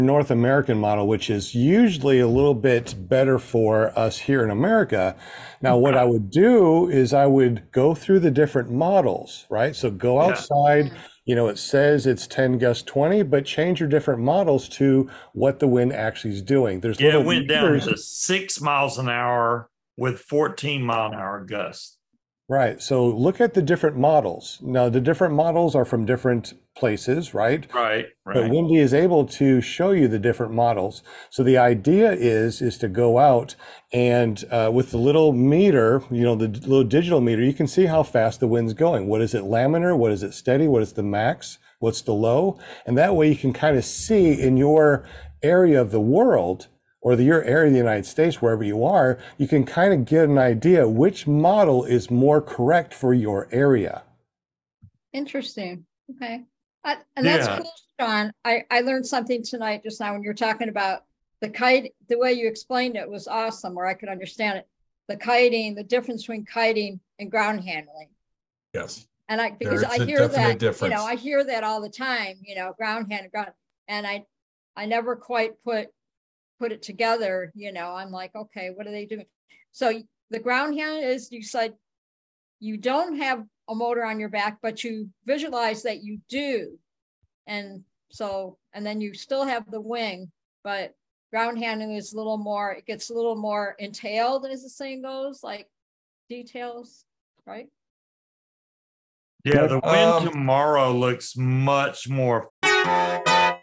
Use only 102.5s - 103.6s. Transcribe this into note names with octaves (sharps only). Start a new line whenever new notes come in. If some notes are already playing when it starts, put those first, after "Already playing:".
F#4 G#4
F2
F2 B4 D#5